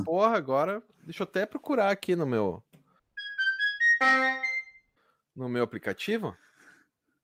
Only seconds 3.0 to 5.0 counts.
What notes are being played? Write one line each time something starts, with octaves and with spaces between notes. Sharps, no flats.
G#6
G6
G#6
A#6
C4 A#6
A#6
C7